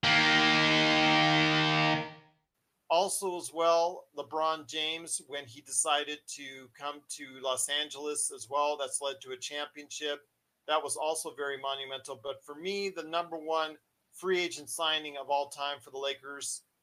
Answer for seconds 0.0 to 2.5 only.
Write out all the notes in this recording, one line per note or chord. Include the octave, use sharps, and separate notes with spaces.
D#3 A#3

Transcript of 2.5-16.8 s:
Also, as well, LeBron James, when he decided to come to Los Angeles as well, that's led to a championship. That was also very monumental. But for me, the number one free agent signing of all time for the Lakers,